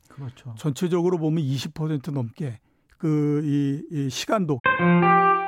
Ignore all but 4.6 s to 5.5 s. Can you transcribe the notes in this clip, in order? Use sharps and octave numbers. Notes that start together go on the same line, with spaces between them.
C5
F3
G4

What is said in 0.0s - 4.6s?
그렇죠. 전체적으로 보면 20% 넘게 그이 시간도